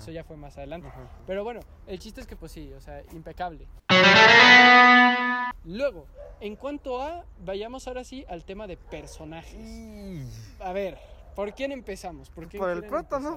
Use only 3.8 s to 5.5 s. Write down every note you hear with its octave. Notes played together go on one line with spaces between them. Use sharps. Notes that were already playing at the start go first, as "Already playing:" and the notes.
F#3
G3
A3
A#3
B3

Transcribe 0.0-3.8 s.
eso ya fue más adelante. Ajá. Pero bueno, el chiste es que pues sí, o sea, impecable.